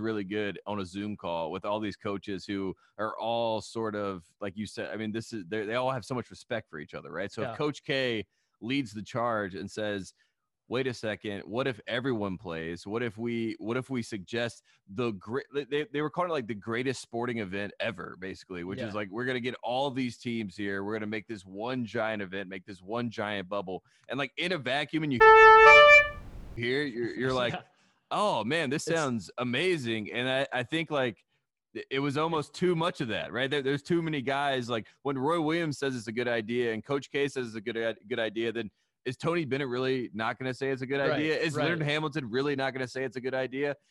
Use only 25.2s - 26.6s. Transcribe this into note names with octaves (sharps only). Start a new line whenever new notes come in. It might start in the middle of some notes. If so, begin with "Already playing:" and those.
Already playing: A4
D5